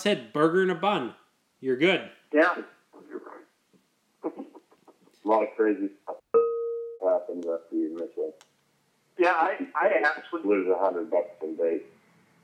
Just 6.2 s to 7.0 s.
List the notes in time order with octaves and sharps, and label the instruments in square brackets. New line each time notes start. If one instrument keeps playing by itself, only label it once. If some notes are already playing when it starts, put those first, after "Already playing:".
[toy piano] A#4